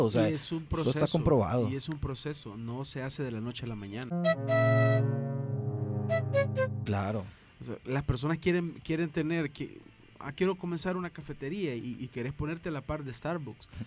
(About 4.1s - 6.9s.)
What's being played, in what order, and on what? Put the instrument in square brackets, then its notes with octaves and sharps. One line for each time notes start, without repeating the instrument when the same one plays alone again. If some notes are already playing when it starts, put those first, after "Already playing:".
Already playing: [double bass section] F3
[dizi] E5
[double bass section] A#2 C#3
[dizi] E5
[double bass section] G#2 C3
[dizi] E5
C#5
C5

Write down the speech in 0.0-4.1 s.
O sea, y es un eso proceso. está comprobado. Y es un proceso, no se hace de la noche a la mañana.